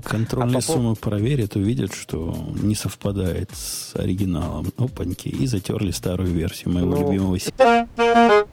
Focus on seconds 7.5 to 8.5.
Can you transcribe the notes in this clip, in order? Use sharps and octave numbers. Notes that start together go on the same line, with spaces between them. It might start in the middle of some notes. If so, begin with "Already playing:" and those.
C4
A#3
A#3
A#3
G#3